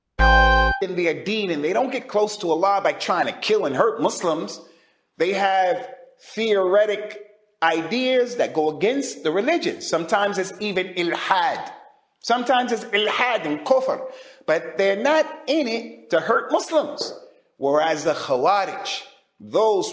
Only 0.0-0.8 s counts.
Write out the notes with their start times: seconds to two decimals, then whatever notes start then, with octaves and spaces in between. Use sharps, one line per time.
0.19 A1 C5 G5 G#5 G6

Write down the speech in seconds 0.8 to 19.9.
and their deen, and they don't get close to Allah by trying to kill and hurt Muslims. They have theoretic ideas that go against the religion. Sometimes it's even ilhad. Sometimes it's ilhad and kufr but they're not in it to hurt Muslims. Whereas the Khawarij, those